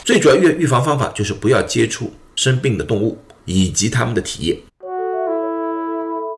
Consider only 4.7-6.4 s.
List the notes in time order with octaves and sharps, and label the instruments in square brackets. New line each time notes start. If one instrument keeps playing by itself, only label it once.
[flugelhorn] F#4 [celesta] C#5
[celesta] A4
E5
[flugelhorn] E4 [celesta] A4
[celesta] C#5
A4
E5
A4
B5
A4